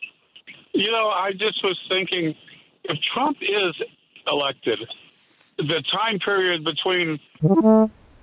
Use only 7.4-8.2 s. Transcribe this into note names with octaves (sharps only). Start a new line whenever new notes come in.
D#3
G3
E4
A3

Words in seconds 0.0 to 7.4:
you know, I just was thinking, if Trump is elected, the time period between